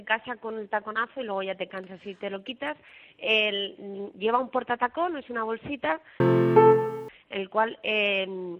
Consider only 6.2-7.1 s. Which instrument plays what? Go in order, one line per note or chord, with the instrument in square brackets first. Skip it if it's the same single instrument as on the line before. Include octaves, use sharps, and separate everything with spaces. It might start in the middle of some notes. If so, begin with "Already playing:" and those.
Already playing: [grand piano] C3 F3 A3
[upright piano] A4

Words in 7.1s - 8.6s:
el cual eh,